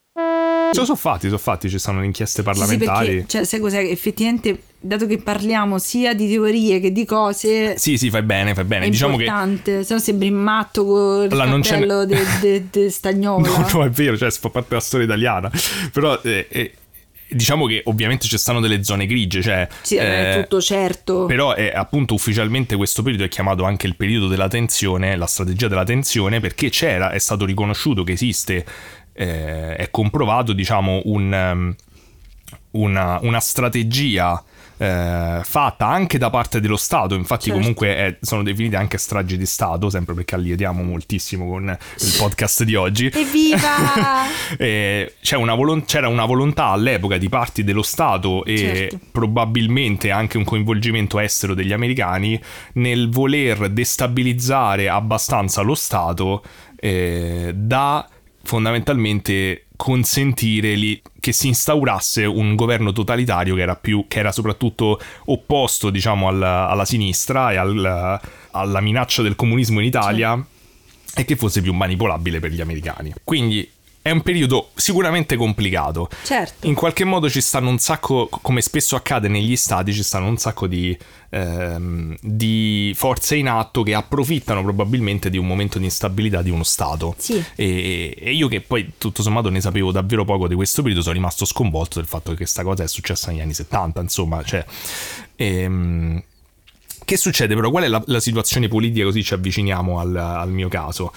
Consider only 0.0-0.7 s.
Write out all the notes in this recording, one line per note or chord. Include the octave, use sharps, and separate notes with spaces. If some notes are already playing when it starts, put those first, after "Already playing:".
E4